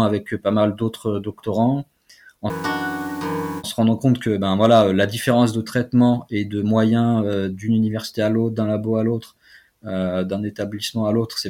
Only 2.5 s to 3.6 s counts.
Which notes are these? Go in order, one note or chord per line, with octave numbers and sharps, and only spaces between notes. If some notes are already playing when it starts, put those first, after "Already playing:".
Already playing: F#2 E3
D4 F#4
F#2 E3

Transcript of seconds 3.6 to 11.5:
se rendant compte que ben voilà la différence de traitement et de moyens euh, d'une université à l'autre, d'un labo à l'autre, euh, d'un établissement à l'autre, c'est